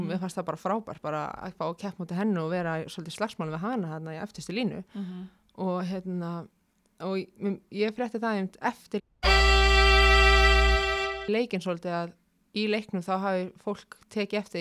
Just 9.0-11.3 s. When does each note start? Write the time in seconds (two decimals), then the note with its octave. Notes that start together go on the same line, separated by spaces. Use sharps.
9.24 A#1 G4 E5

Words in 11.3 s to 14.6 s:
leikin svolítið að í leiknum þá hafi fólk tekið eftir